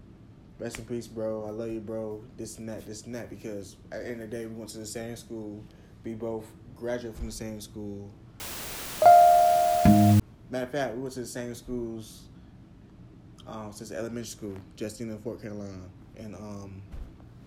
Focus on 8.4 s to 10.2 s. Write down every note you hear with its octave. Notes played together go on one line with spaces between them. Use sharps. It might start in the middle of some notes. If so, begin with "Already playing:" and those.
D#5 F5
G#2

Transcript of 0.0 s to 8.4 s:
"Rest in peace, bro. I love you, bro. This and that, this and that." Because at the end of the day, we went to the same school. We both graduated from the same school.